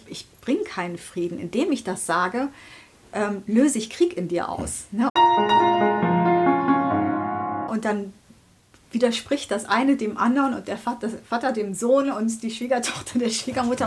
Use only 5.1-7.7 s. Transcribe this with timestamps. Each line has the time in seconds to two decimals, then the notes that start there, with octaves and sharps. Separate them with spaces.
5.15 F4 A#5
5.37 G#3
5.49 A#5
5.60 F4
5.81 G#3
6.02 F3
6.25 F4
6.46 C#4
6.68 C#4
6.90 G#2